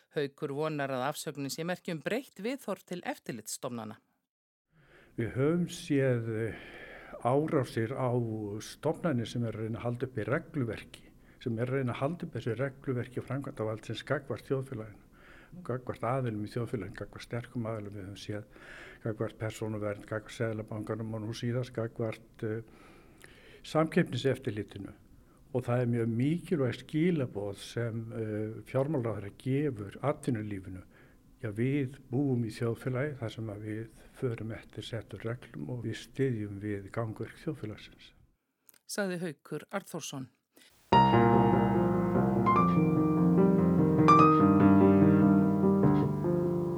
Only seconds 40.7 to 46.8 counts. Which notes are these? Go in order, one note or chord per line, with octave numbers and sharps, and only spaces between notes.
C2 A#5
A#2
C2
C2
F3
F3
C2
A#2
C6
F2 D6
D#3
D#3
F2
G3
F2
D#3
D#3
D6
D#3 D#6
G2
G2
G3
D#3
G2
G2
G3
D2
D2
F3
F3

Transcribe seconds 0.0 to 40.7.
Haukur vonar að afsögnin sé merkjum breytt viðþór til eftirlitstofnana. Við höfum séð eh, árásir á stofnani sem er reyna að halda upp í regluverki, sem er reyna að halda upp þessu regluverki framkvæmdavald sem skakvar þjóðfélaginu gagvart aðilum í þjóðfélagin, gagvart sterkum aðilum við höfum séð, gagvart persónuvernd, gagvart seglabankanum og nú síðast gagvart uh, samkeppniseftilitinu og það er mjög mikilvægt skilaboð sem uh, fjármálaráður gefur atvinnulífinu. Já, við búum í þjóðfélagi þar sem við förum eftir settur reglum og við styðjum við gangverk þjóðfélagsins. Saði Haukur Arþórsson.